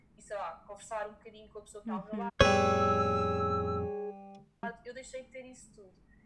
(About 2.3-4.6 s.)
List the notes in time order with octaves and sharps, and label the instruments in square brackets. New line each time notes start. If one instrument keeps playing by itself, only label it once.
[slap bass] F2 A2 B3 [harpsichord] G3 B4 [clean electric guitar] G#4 C#5 [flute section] E6